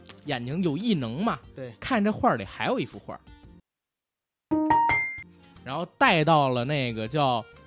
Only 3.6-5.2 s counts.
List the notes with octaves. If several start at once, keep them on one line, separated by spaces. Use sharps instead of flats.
D#4
A#5
C7